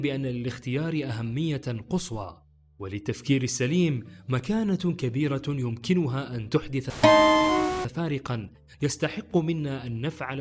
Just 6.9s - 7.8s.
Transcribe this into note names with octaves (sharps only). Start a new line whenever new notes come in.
D#4 A5 C6
F#4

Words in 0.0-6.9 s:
بأن للاختيار أهمية قصوى، وللتفكير السليم مكانة كبيرة يمكنها أن تحدث